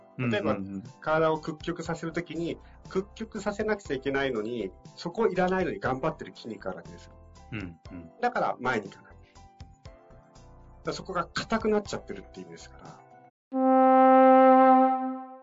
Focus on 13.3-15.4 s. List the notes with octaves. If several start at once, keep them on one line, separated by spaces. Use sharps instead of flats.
C4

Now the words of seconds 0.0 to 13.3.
例えば体を屈曲させるときに、屈曲させなくちゃいけないのに、そこいらないのに頑張ってる筋肉があるわけですよ。うん、うんうん。だから前に行かない。だそこが硬くなっちゃってるっていう意味ですから、